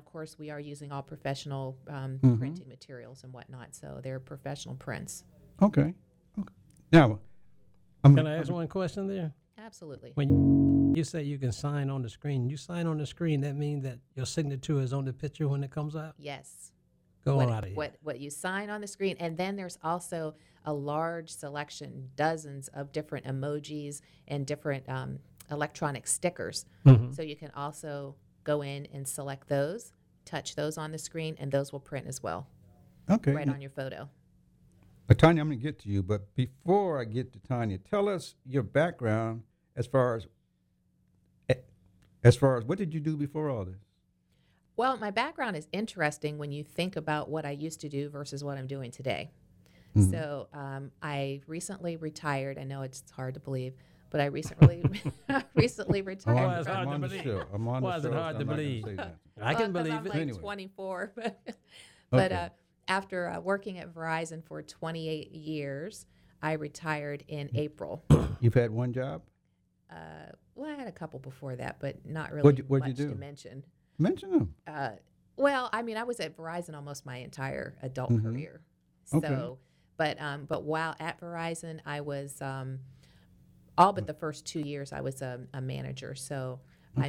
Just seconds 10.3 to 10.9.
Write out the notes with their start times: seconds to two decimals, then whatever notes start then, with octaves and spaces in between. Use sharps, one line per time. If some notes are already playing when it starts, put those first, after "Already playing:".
Already playing: F#1